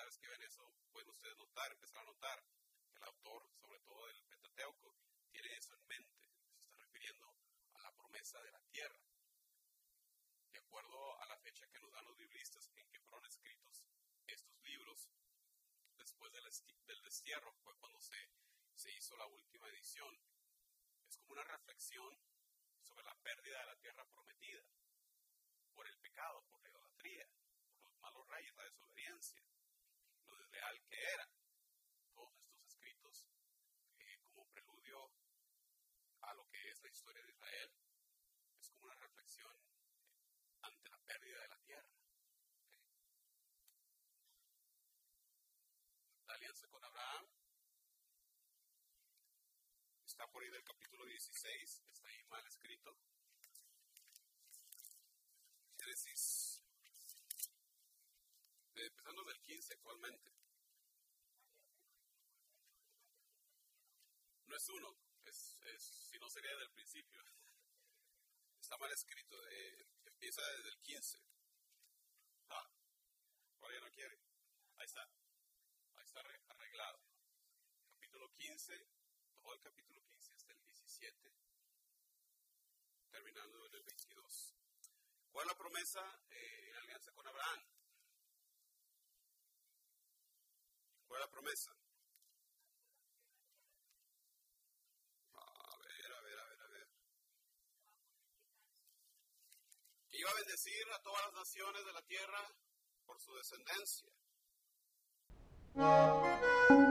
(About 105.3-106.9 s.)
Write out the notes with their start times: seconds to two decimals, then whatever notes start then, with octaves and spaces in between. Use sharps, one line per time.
105.78 D#3 C#4
106.23 F4 C6
106.41 B4
106.70 C#4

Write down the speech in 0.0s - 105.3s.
vez que ven eso, pueden ustedes notar, empezar a notar que el autor, sobre todo del Pentateuco, tiene eso en mente. Se está refiriendo a la promesa de la tierra de acuerdo a la fecha que nos dan los biblistas en que fueron escritos estos libros, después del, del destierro, fue cuando se, se hizo la última edición. Es como una reflexión sobre la pérdida de la tierra prometida, por el pecado, por la idolatría, malos reyes, la desobediencia, lo desleal que era. Todos estos escritos eh, como preludio a lo que es la historia de Israel, es como una reflexión ante la pérdida de la tierra. La alianza con Abraham está por ahí del capítulo 16, está ahí mal escrito. Génesis, empezando del 15 actualmente. No es uno, es, si no sería del principio. Está mal escrito, empieza desde el 15. Ah, todavía no quiere. Ahí está. Ahí está arreglado. Capítulo 15, todo el capítulo 15 hasta el 17, terminando en el 22. ¿Cuál es la promesa eh, en alianza con Abraham? ¿Cuál la promesa? A ver, a ver, a ver, a ver. que iba a bendecir a todas las naciones de la tierra por su descendencia.